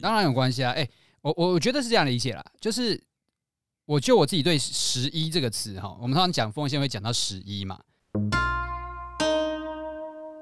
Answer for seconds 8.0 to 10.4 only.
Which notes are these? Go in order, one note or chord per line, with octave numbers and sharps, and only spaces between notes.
G#2
B1 F4
D#4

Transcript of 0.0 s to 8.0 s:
当然有关系啊！哎、欸，我我觉得是这样理解啦，就是我就我自己对“十一”这个词哈，我们通常讲奉献会讲到十一嘛。